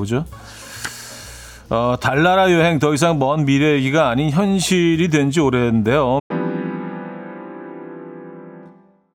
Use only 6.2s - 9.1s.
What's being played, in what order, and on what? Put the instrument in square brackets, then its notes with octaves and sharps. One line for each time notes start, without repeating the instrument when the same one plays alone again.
[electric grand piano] E3 F3 G3 B3 C4 D4